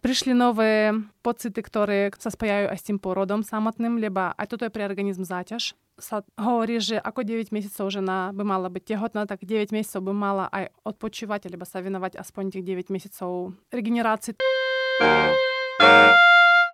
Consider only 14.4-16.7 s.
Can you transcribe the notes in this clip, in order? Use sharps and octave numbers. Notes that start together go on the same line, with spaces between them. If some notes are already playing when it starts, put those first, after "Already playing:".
Already playing: C5
D#2 D#3 F#3 A#3
G#2 F#3 A#3 F5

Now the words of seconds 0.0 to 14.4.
Prišli nové pocity, ktoré sa spájajú aj s tým porodom samotným, lebo aj toto je pre organizm záťaž hovorí, že ako 9 mesecov žena by mala byť tehotná, tak 9 mesecov by mala aj odpočívať, alebo sa venovať aspoň tých 9 mesecov regenerácii.